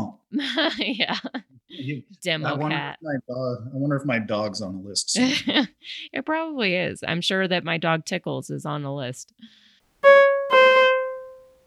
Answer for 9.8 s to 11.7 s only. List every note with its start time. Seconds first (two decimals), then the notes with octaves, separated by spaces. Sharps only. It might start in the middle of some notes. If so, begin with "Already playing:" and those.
10.04 C#5
10.51 C5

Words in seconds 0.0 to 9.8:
yeah. Demo I cat. Dog, I wonder if my dog's on the list. it probably is. I'm sure that my dog Tickles is on the list